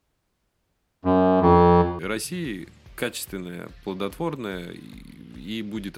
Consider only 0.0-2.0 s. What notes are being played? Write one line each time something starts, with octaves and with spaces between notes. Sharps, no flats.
F#2
F2